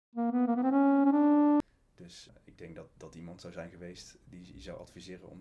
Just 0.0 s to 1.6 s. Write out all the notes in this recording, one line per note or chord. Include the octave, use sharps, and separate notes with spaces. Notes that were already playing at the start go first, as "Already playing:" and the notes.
A#3
B3
A#3
B3
C4
C#4
C#4
D4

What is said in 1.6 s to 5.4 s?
Dus eh, ik denk dat dat iemand zou zijn geweest die je zou adviseren om